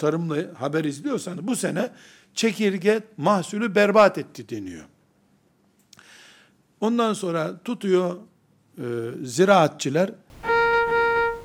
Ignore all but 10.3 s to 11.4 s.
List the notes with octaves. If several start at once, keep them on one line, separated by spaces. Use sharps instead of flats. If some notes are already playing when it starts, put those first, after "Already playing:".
A#4
A#4